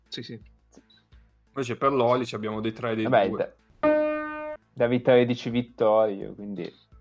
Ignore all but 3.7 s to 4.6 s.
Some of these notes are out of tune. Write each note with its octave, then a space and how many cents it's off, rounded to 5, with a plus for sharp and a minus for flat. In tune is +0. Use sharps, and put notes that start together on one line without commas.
D#4 -40